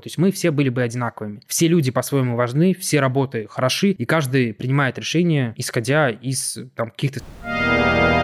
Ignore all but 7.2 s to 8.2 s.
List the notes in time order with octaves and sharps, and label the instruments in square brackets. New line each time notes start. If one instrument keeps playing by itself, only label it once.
[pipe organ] E2 B2 G3 A#3 D#5 F5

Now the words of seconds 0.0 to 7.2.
То есть мы все были бы одинаковыми. Все люди по-своему важны, все работы хороши, и каждый принимает решение, исходя из там, каких-то